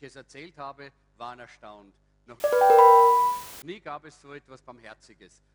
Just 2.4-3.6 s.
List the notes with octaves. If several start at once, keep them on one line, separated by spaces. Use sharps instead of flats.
D5
B4
G5
A#4
B5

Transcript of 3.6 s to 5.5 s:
nie gab es so etwas Barmherziges.